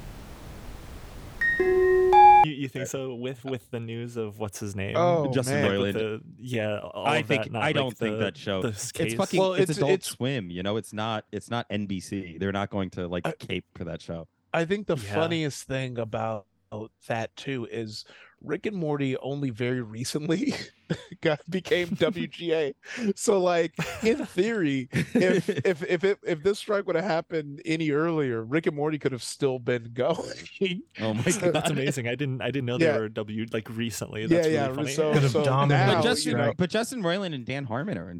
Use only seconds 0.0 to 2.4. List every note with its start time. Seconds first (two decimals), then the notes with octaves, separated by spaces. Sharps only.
1.41 A#6
1.60 F#4
2.13 G#5